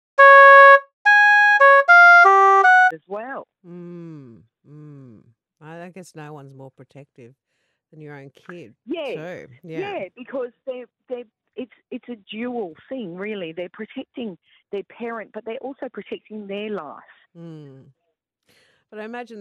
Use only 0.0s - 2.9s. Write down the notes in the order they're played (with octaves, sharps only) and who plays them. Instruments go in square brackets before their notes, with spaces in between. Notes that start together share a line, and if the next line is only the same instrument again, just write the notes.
[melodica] C#5
G#5
C#5
F5
G4
F#5